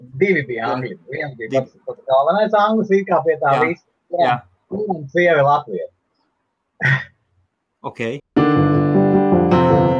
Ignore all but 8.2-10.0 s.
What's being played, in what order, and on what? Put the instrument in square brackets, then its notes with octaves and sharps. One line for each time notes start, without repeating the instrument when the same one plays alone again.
[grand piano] D3 D4 [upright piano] D#3
[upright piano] G1
G1
G3
G3
F2
[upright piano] F2 [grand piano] C3 C4
[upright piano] G1